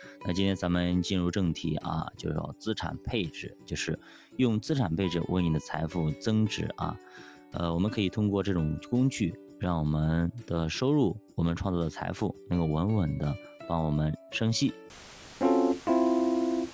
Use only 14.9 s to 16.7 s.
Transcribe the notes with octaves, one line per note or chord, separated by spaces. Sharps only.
C4 C#4 F4 F#4 A4
C4 E4 F4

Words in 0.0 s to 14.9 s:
那今天咱们进入正题啊，就是资产配置，就是用资产配置为你的财富增值啊。呃，我们可以通过这种工具，让我们的收入，我们创造的财富能够稳稳的帮我们生息，